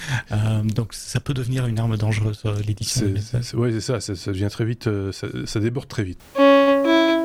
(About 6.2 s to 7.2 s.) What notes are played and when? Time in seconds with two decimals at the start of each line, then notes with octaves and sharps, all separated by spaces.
6.36 C#4
6.85 E4